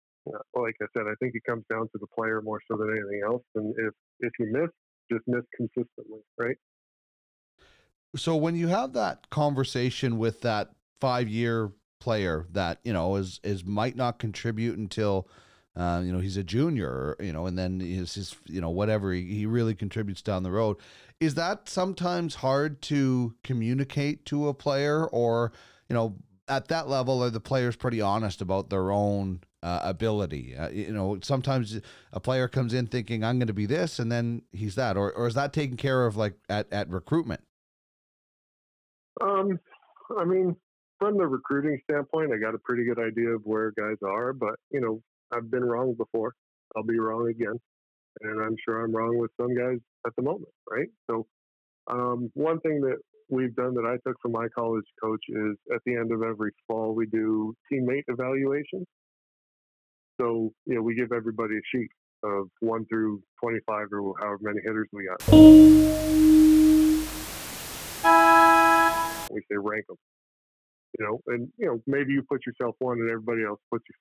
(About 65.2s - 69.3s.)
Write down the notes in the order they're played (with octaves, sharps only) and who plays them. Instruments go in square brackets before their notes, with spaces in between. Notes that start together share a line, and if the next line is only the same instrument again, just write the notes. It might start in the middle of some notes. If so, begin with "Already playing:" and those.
[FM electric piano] G1 D#4
[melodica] E4 G#5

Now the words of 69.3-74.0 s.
And we say rank them. You know, and, you know, maybe you put yourself one and everybody else puts you